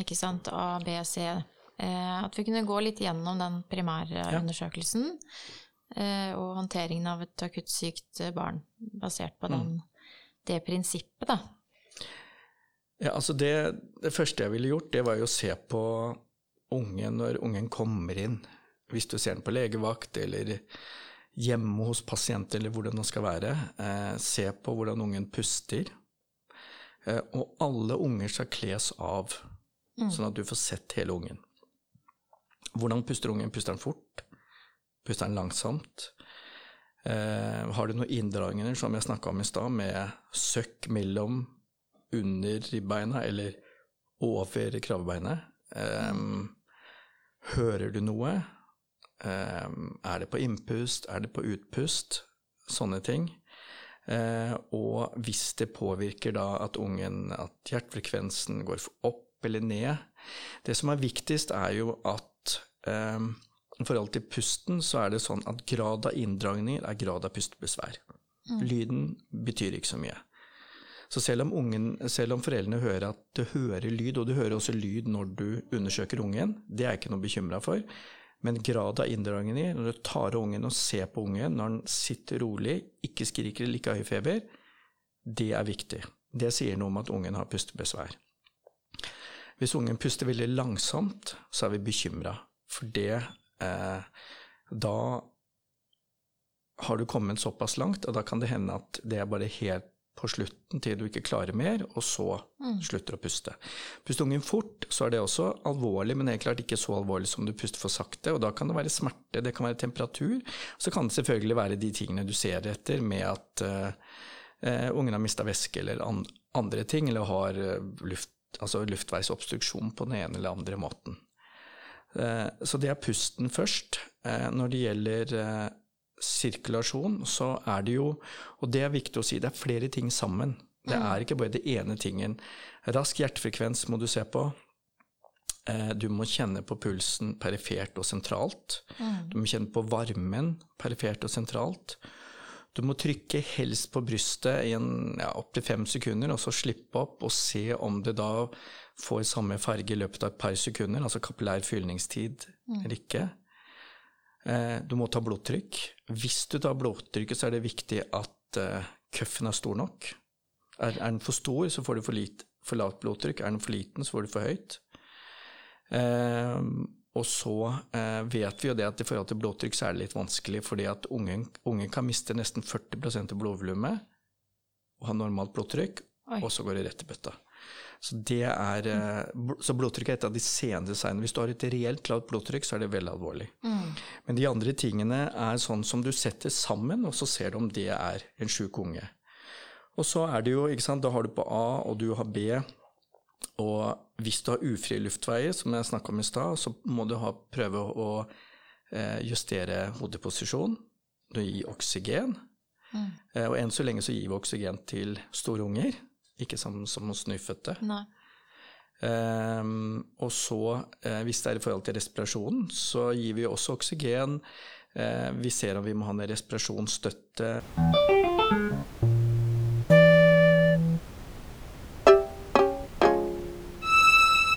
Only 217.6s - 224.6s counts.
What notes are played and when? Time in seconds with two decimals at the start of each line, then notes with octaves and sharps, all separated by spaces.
217.77 E2
217.94 D5
218.09 G4
218.24 F4
218.39 A4
218.51 G#3
218.71 C#2
219.02 A#2
219.90 E3 D5
222.07 G4 D5 E5
222.55 C#4 G4
223.01 F3 G#3 C#4
223.87 E6